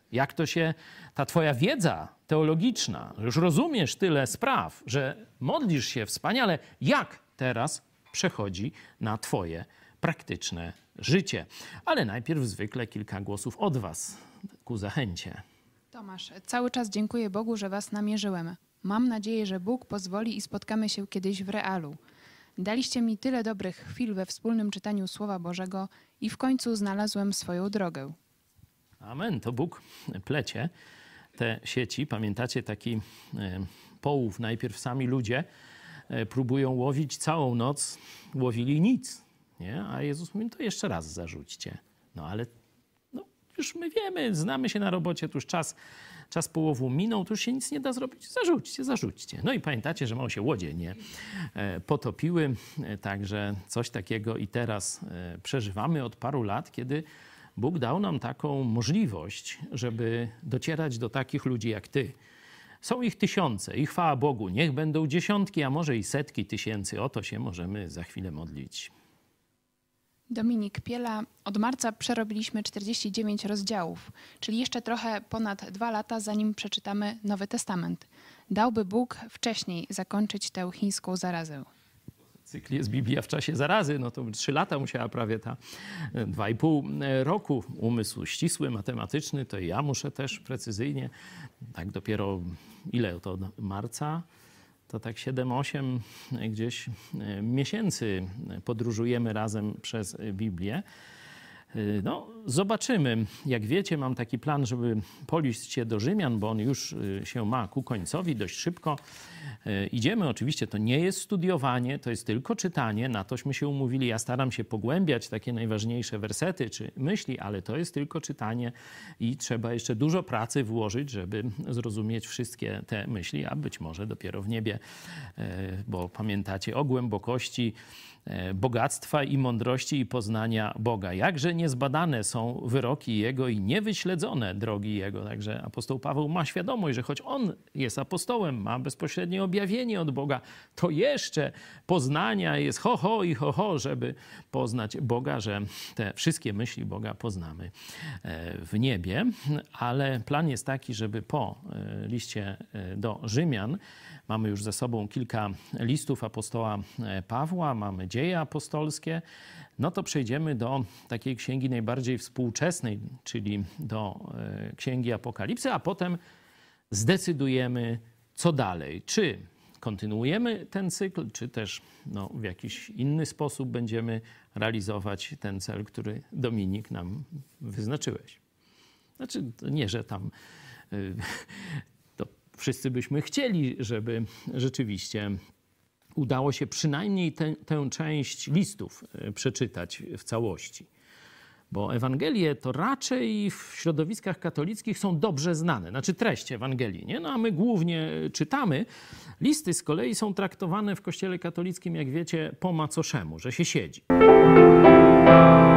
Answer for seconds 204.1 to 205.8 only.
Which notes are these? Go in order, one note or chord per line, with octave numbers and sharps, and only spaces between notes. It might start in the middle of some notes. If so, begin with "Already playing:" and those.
Already playing: F2
A4
E4 G4
C3 E3
F4 A4
F2 E4 G4
C3 E3 C4 E4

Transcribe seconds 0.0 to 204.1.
Jak to się, ta twoja wiedza teologiczna, już rozumiesz tyle spraw, że modlisz się wspaniale, jak teraz przechodzi na twoje praktyczne życie. Ale najpierw zwykle kilka głosów od was ku zachęcie. Tomasz, cały czas dziękuję Bogu, że was namierzyłem. Mam nadzieję, że Bóg pozwoli i spotkamy się kiedyś w realu. Daliście mi tyle dobrych chwil we wspólnym czytaniu Słowa Bożego i w końcu znalazłem swoją drogę. Amen. To Bóg plecie te sieci. Pamiętacie taki e, połów? Najpierw sami ludzie e, próbują łowić całą noc, łowili nic. Nie? A Jezus mówi, to jeszcze raz zarzućcie. No ale no, już my wiemy, znamy się na robocie, tu już czas, czas połowu minął, tu już się nic nie da zrobić. Zarzućcie, zarzućcie. No i pamiętacie, że mało się łodzie nie e, potopiły. Także coś takiego i teraz przeżywamy od paru lat, kiedy Bóg dał nam taką możliwość, żeby docierać do takich ludzi jak ty. Są ich tysiące i chwała Bogu, niech będą dziesiątki, a może i setki tysięcy. O to się możemy za chwilę modlić. Dominik Piela, od marca przerobiliśmy 49 rozdziałów, czyli jeszcze trochę ponad dwa lata, zanim przeczytamy Nowy Testament. Dałby Bóg wcześniej zakończyć tę chińską zarazę cykl jest Biblia w czasie zarazy, no to trzy lata musiała prawie ta e, dwa i pół e, roku. Umysł ścisły, matematyczny, to ja muszę też precyzyjnie, tak dopiero ile to marca, to tak 7-8 gdzieś e, miesięcy podróżujemy razem przez Biblię. No, zobaczymy. Jak wiecie, mam taki plan, żeby poliść się do Rzymian, bo on już się ma ku końcowi dość szybko. E, idziemy, oczywiście to nie jest studiowanie, to jest tylko czytanie, na tośmy się umówili. Ja staram się pogłębiać takie najważniejsze wersety czy myśli, ale to jest tylko czytanie i trzeba jeszcze dużo pracy włożyć, żeby zrozumieć wszystkie te myśli, a być może dopiero w niebie, bo pamiętacie o głębokości bogactwa i mądrości i poznania Boga. Jakże niezbadane są wyroki Jego i niewyśledzone drogi Jego. Także apostoł Paweł ma świadomość, że choć on jest apostołem, ma bezpośrednie objawienie od Boga, to jeszcze poznania jest ho, ho i ho, ho, żeby poznać Boga, że te wszystkie myśli Boga poznamy e, w niebie. Ale plan jest taki, żeby po e, liście do Rzymian Mamy już ze sobą kilka listów apostoła e, Pawła, mamy dzieje apostolskie. No to przejdziemy do takiej księgi najbardziej współczesnej, czyli do e, księgi Apokalipsy, a potem zdecydujemy, co dalej. Czy kontynuujemy ten cykl, czy też no, w jakiś inny sposób będziemy realizować ten cel, który Dominik nam wyznaczyłeś. Znaczy, nie, że tam e, wszyscy byśmy chcieli, żeby rzeczywiście udało się przynajmniej tę część listów e, przeczytać w całości. Bo Ewangelie to raczej w środowiskach katolickich są dobrze znane, znaczy treść Ewangelii, nie? No a my głównie czytamy. Listy z kolei są traktowane w kościele katolickim, jak wiecie, po macoszemu, że się siedzi,